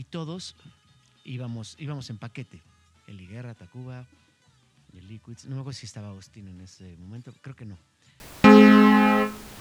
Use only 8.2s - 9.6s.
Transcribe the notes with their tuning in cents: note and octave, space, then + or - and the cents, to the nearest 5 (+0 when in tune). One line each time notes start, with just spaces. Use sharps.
G#3 +25 C4 +0 G#4 +40